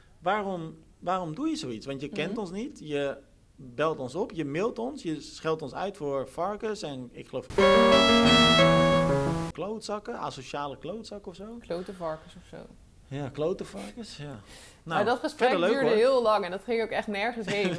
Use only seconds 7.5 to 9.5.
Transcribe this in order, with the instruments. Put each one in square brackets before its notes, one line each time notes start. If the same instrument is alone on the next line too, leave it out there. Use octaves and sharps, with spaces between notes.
[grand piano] G3 [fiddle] C#5
[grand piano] A#3
[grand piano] C#4 [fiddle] E5
[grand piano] A#3
[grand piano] E2 [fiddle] E5
[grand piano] E2
[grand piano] E3 [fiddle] C#5
[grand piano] E2
E3
C#3
E3